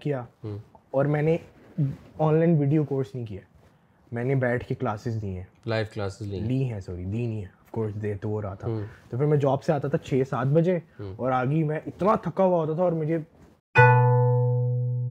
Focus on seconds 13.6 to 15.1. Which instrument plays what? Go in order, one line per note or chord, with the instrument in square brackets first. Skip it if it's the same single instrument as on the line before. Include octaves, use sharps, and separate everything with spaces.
[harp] B2 B4 A5 F#6 D#7